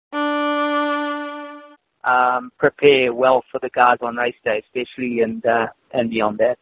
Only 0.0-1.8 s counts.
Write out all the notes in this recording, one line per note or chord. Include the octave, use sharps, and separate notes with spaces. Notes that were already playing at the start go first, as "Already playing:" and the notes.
D4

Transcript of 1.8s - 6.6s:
um, prepare well for the guys on race day, especially and uh, and beyond that.